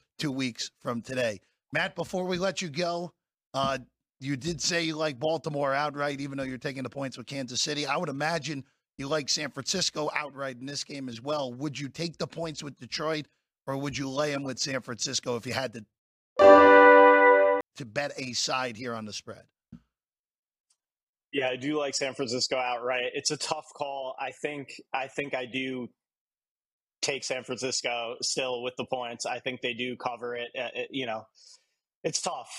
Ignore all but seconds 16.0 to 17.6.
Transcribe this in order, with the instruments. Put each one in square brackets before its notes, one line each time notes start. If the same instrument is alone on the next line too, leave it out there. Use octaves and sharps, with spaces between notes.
[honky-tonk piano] D4 G4 D5 [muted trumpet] B4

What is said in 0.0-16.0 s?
two weeks from today. Matt, before we let you go, uh, you did say you like Baltimore outright, even though you're taking the points with Kansas City. I would imagine you like San Francisco outright in this game as well. Would you take the points with Detroit, or would you lay them with San Francisco if you had to,